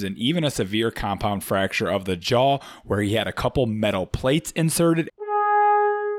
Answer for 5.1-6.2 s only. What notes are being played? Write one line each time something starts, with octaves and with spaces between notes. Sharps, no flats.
G#4